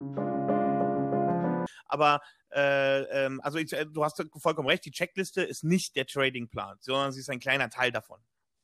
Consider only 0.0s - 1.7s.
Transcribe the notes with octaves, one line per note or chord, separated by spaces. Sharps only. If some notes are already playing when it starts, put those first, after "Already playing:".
C#3
G#3 D4 F4
C#3
G#3 D4 F4
C#3
G#3 D4 F4
C#3
G#3 D4 F4
F3
B3 D4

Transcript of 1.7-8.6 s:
Aber äh, ähm, also ich, du hast vollkommen recht, die Checkliste ist nicht der Tradingplan, sondern sie ist ein kleiner Teil davon.